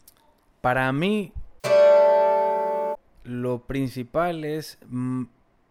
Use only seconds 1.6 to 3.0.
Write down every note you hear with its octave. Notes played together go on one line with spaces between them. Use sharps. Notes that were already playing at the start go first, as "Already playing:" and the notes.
F#3 G3 A3 D4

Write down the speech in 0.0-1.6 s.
para mí